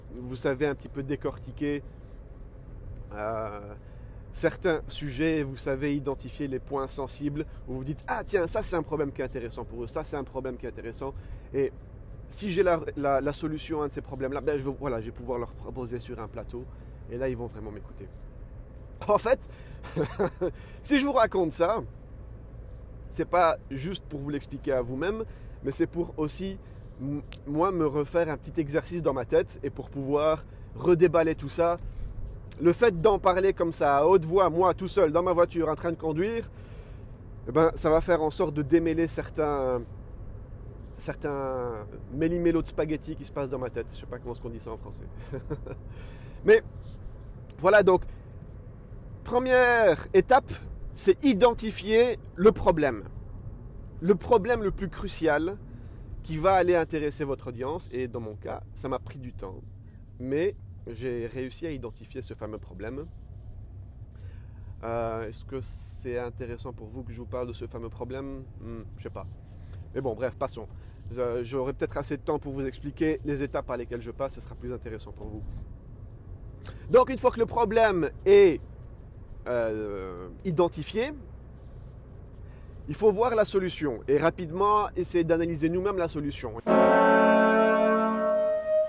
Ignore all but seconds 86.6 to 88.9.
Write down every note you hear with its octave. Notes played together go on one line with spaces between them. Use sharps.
F#3 A3 C4 C#4 D#5